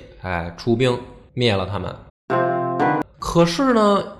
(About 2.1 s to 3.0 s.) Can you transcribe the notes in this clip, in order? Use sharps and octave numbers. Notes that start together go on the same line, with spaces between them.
C3 F3 C4
D3 D#3 B4